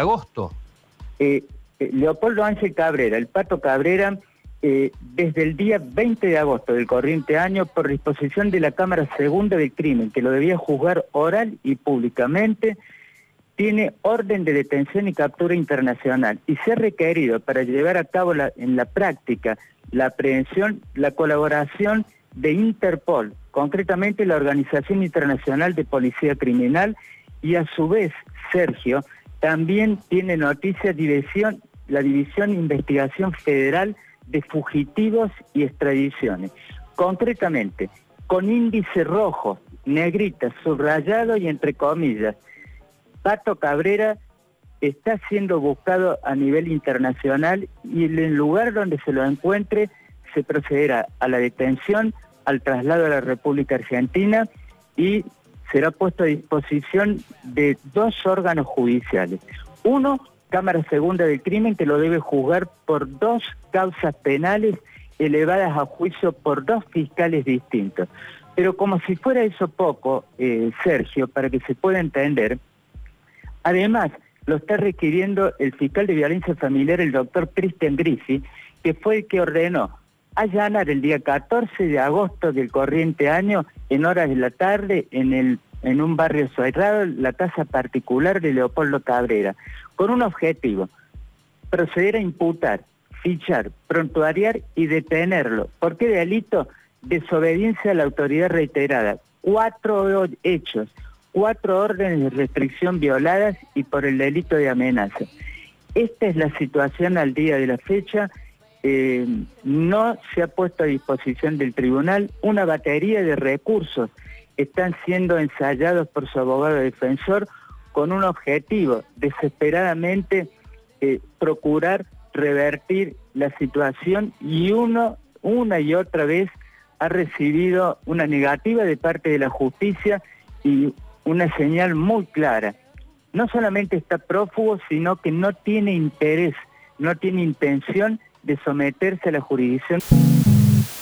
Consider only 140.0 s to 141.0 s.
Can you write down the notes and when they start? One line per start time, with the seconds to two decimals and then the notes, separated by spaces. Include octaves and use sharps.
140.11 C#3 E3 A#3 C#4
140.46 G#2 B2 D3 G#3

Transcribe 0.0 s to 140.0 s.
agosto. Leopoldo Ángel Cabrera, el Pato Cabrera, desde el día 20 de agosto del corriente año, por disposición de la Cámara Segunda del Crimen, que lo debía juzgar oral y públicamente, tiene orden de detención y captura internacional y se ha requerido para llevar a cabo en la práctica la aprehensión, la colaboración de Interpol, concretamente la Organización Internacional de Policía Criminal, y a su vez, Sergio, también tiene noticia la División Investigación Federal de Fugitivos y Extradiciones. Concretamente, con índice rojo, negrita, subrayado y entre comillas, Pato Cabrera está siendo buscado a nivel internacional y en el lugar donde se lo encuentre se procederá a la detención, al traslado a la República Argentina y será puesto a disposición de dos órganos judiciales. Uno, Cámara Segunda del Crimen, que lo debe juzgar por dos causas penales elevadas a juicio por dos fiscales distintos. Pero como si fuera eso poco, eh, Sergio, para que se pueda entender, Además, lo está requiriendo el fiscal de violencia familiar, el doctor Christian Griffi, que fue el que ordenó allanar el día 14 de agosto del corriente año, en horas de la tarde, en, el, en un barrio cerrado, la casa particular de Leopoldo Cabrera, con un objetivo, proceder a imputar, fichar, prontuariar y detenerlo. ¿Por qué delito? Desobediencia a la autoridad reiterada. Cuatro hechos cuatro órdenes de restricción violadas y por el delito de amenaza. Esta es la situación al día de la fecha. Eh, no se ha puesto a disposición del tribunal una batería de recursos. Están siendo ensayados por su abogado defensor con un objetivo, desesperadamente eh, procurar revertir la situación y uno una y otra vez ha recibido una negativa de parte de la justicia y una señal muy clara. No solamente está prófugo, sino que no tiene interés, no tiene intención de someterse a la jurisdicción